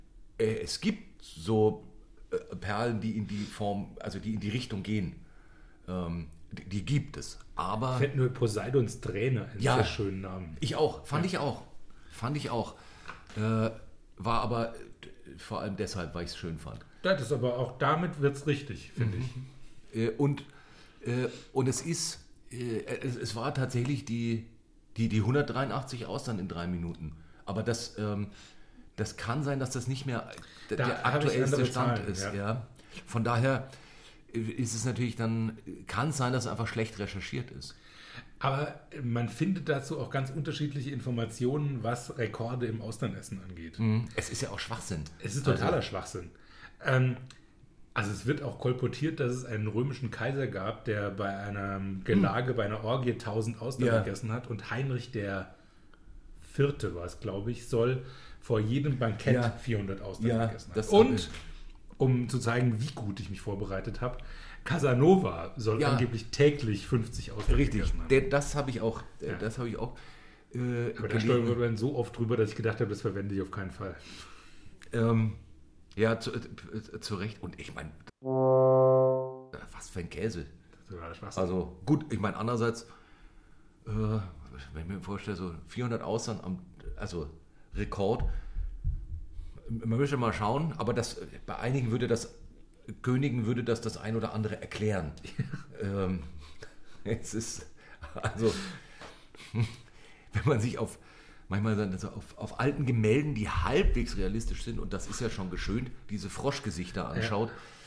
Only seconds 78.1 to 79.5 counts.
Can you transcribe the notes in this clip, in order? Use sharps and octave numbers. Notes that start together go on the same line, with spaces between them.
C3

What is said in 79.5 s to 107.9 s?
was für ein Käse. Also gut, ich meine, andererseits, äh, wenn ich mir vorstelle, so 400 Austern am, also Rekord, man müsste mal schauen, aber das, bei einigen würde das, Königen würde das das ein oder andere erklären. ähm, es ist, also, wenn man sich auf, manchmal also auf, auf alten Gemälden, die halbwegs realistisch sind, und das ist ja schon geschönt, diese Froschgesichter anschaut,